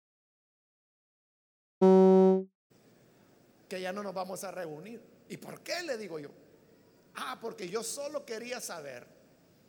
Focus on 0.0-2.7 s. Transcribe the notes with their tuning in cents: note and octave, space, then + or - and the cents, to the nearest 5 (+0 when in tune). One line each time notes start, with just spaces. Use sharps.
F#3 +35